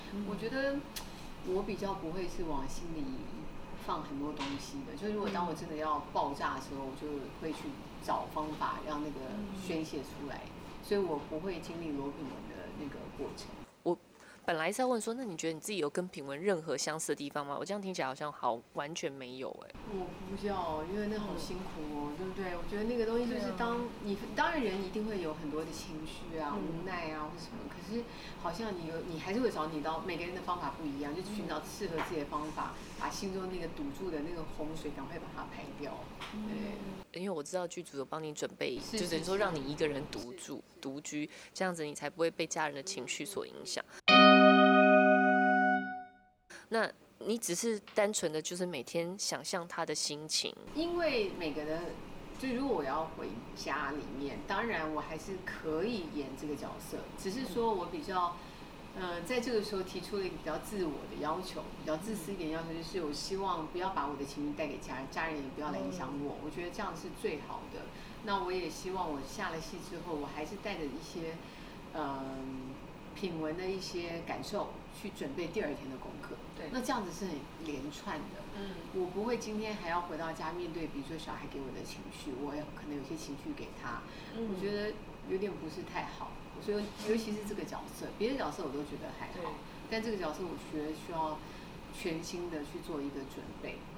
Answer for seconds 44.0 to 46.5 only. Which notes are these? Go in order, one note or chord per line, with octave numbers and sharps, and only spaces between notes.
G3 C4 G4 D#5 F#5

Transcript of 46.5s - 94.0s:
那你只是单纯的就是每天想象他的心情，因为每个人，就如果我要回家里面，当然我还是可以演这个角色，只是说我比较，嗯，在这个时候提出了一个比较自我的要求，比较自私一点要求，就是我希望不要把我的情绪带给家人，家人也不要来影响我，我觉得这样是最好的。那我也希望我下了戏之后，我还是带着一些，嗯。品文的一些感受，去准备第二天的功课。对，那这样子是很连串的。嗯，我不会今天还要回到家面对，比如说小孩给我的情绪，我也可能有些情绪给他。嗯，我觉得有点不是太好。所以，尤其是这个角色，别的角色我都觉得还好，但这个角色我觉得需要全新的去做一个准备。